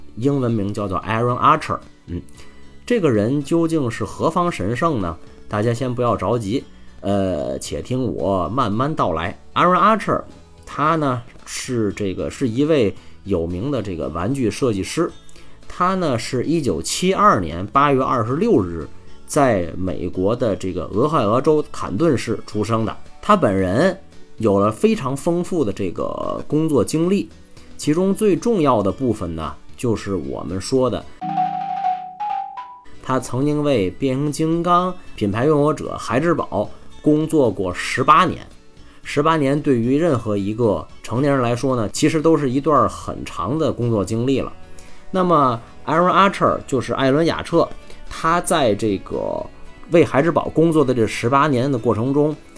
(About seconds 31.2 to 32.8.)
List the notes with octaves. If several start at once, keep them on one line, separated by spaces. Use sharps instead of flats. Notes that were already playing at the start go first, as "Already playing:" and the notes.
E3 G3 C4 D#4 F#5
G5
F#5
G5
F#5
G5
F#5
G5
F#5
G#5
G5
B5